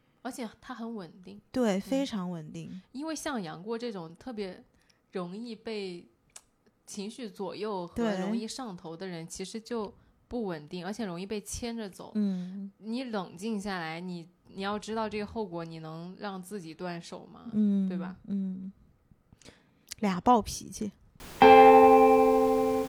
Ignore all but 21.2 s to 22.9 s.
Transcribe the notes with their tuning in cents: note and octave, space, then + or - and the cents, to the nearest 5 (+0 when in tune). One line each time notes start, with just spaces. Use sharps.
C4 +0 A4 +0 G5 +30